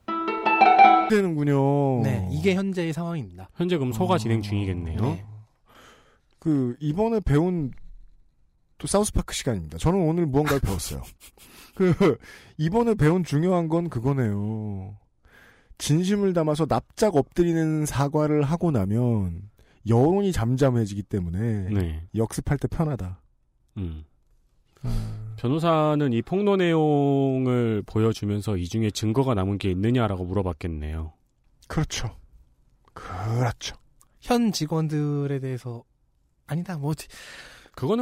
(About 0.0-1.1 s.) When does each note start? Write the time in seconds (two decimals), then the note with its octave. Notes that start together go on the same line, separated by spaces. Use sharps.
0.08 E4
0.28 A4
0.45 E4 A5
0.61 G5
0.65 A4 F#5
0.79 G5
0.84 E4 F#5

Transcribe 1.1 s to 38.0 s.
되는군요. 네, 이게 현재의 상황입니다. 현재 그럼 소가 어. 진행 중이겠네요. 네. 그 이번에 배운 또 사우스파크 시간입니다. 저는 오늘 무언가를 배웠어요. 그 이번에 배운 중요한 건 그거네요. 진심을 담아서 납작 엎드리는 사과를 하고 나면 여론이 잠잠해지기 때문에 네. 역습할 때 편하다. 음. 변호사는 이 폭로 내용을 보여주면서 이 중에 증거가 남은 게 있느냐라고 물어봤겠네요. 그렇죠. 그렇죠. 현 직원들에 대해서 아니다 뭐 그거는